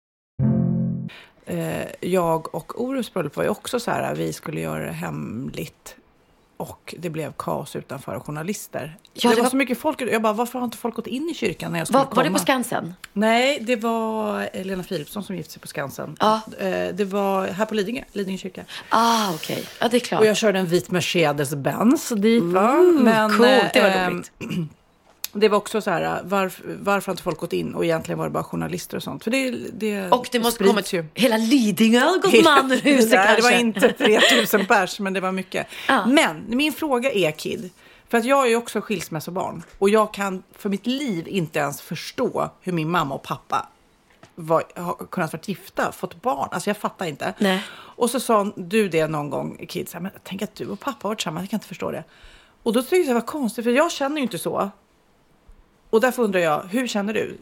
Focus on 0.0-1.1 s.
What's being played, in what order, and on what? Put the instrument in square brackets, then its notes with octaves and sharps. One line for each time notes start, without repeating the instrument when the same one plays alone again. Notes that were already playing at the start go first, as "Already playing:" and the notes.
[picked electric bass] C3
A3
F3